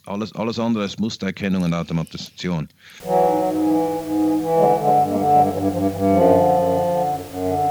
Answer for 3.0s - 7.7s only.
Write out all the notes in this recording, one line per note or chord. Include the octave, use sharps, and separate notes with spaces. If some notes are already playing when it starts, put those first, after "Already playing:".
E3 F#3
G#2
G#2
E3
G#2
G#2
E3
E3
D3 F#3 G#3
D3
F#3 G#3
G2
G#3 A#3
D3
G2 F#3 G#3
G2 E3 F#3
G2 F3
G2 E3
F#2 F3
D3
F#2
D3
D3
F#2
F#2
D3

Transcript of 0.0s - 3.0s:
Alles, alles andere ist Mustererkennung und Automatisation.